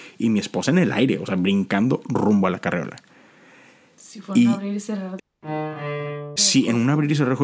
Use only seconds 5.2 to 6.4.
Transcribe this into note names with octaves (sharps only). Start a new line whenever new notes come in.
D#3
D3